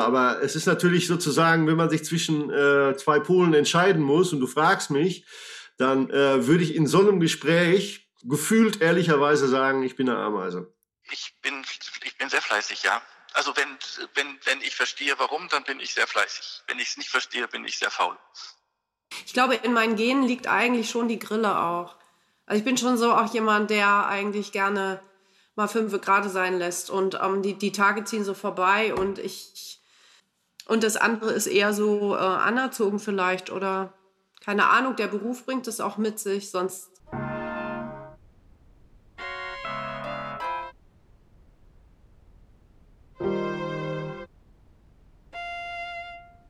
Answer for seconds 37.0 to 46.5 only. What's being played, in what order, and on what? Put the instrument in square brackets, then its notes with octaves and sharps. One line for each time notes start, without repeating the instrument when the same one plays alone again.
[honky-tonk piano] C#2 [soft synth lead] A#3 [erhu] D#4 [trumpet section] F4 A5
[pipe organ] F#4 F5 A#5 [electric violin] C#5 C6
[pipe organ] C#3 G#3 B3 [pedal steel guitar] E5
[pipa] D4 [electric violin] F5
[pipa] F3 E4 B5 [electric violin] C5 [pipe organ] G5 G#5
[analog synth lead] D#3 [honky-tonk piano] F3 G3 [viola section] C5
[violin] F5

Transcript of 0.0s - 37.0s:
aber es ist natürlich sozusagen, wenn man sich zwischen äh, zwei Polen entscheiden muss und du fragst mich, dann äh, würde ich in so einem Gespräch gefühlt ehrlicherweise sagen, ich bin eine Ameise. Ich bin, ich bin sehr fleißig, ja. Also wenn, wenn, wenn ich verstehe, warum, dann bin ich sehr fleißig. Wenn ich es nicht verstehe, bin ich sehr faul. Ich glaube, in meinen Genen liegt eigentlich schon die Grille auch. Also ich bin schon so auch jemand, der eigentlich gerne mal fünf gerade sein lässt und ähm, die, die Tage ziehen so vorbei und ich und das andere ist eher so äh, anerzogen vielleicht oder keine Ahnung, der Beruf bringt es auch mit sich, sonst